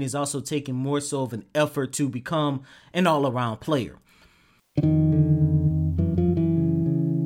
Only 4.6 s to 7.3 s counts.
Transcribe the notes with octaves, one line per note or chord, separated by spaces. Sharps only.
D3
F2 D#3
D3
F2
F2
F#2 E3
F3
F#2
E3
C#3
C#3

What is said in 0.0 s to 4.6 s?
is also taking more so of an effort to become an all around player.